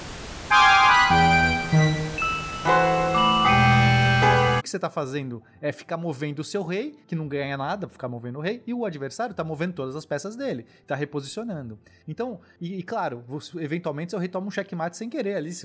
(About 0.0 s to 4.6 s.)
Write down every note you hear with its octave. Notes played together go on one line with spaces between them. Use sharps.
G5 G#5 C6 D6 D#6 F6
B5 D#6 F#6 B6
E2 G5 D7
D#3 B6
E6 E7
E3 F#4 C5
A3 B5 D6 F#7
E2 B2 G3 G#3 G5 C7 C#7 D#7
B3 G#4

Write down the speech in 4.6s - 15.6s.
que você tá fazendo é ficar movendo o seu rei, que não ganha nada, ficar movendo o rei, e o adversário tá movendo todas as peças dele, tá reposicionando. Então, e, e claro, você- eventualmente seu rei toma um checkmate sem querer ali, se